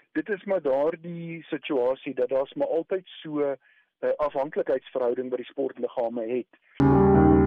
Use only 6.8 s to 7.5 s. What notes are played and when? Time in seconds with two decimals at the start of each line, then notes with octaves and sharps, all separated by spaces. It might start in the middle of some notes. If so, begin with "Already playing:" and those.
Already playing: D#2 C#3 G3
6.92 G3
7.14 D#2